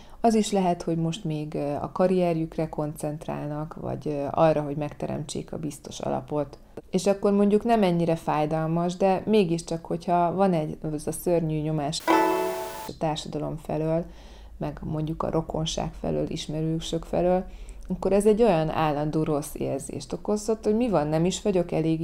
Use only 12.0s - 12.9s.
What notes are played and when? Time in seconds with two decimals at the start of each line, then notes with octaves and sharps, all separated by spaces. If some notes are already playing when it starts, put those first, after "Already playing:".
12.08 E4
12.10 F#3
12.13 A4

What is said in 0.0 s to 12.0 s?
Az is lehet, hogy most még a karrierjükre koncentrálnak, vagy arra, hogy megteremtsék a biztos alapot. És akkor mondjuk nem ennyire fájdalmas, de mégiscsak, hogyha van egy az a szörnyű nyomás